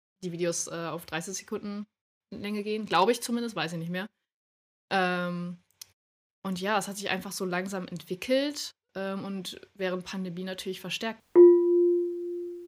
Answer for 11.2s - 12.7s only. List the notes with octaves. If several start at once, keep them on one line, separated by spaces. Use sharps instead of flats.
F4